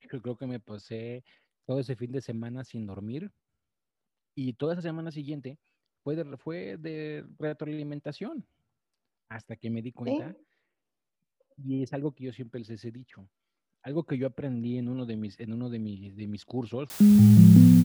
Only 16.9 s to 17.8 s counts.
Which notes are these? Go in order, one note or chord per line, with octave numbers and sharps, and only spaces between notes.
G#3
A2
F3
B3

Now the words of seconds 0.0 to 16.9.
Yo creo que me pasé todo ese fin de semana sin dormir. Y toda esa semana siguiente fue de, fue de retroalimentación hasta que me di cuenta. Y es algo que yo siempre les he dicho. Algo que yo aprendí en uno de mis, en uno de mis, de mis cursos